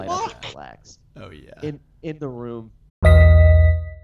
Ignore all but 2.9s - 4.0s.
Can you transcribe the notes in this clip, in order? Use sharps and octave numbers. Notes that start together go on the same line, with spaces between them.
B1 E2 D#5 B6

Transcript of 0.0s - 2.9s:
light up and relax oh yeah. in in the room,